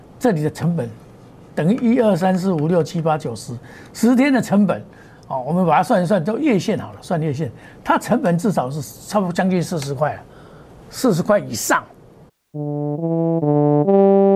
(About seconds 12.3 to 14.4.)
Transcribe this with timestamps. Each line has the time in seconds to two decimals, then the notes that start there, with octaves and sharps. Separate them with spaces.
12.55 D3
12.98 E3
13.42 D3
13.85 G3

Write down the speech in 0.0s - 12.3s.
这里的成本等于一二三四五六七八九十十天的成本哦。我们把它算一算，就月线好了，算月线，它成本至少是差不多将近四十块了四十块以上。